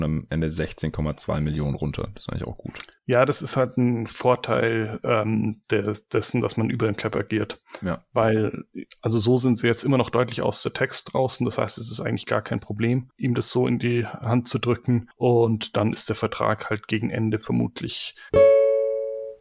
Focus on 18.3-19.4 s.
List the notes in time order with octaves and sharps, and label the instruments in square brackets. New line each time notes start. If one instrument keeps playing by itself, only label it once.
[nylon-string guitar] A4 C#5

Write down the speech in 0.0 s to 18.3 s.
am Ende 16,2 Millionen runter. Das ist eigentlich auch gut. Ja, das ist halt ein Vorteil ähm, des, dessen, dass man über den Cap agiert. Ja. Weil, also so sind sie jetzt immer noch deutlich aus der Text draußen. Das heißt, es ist eigentlich gar kein Problem, ihm das so in die Hand zu drücken. Und dann ist der Vertrag halt gegen Ende vermutlich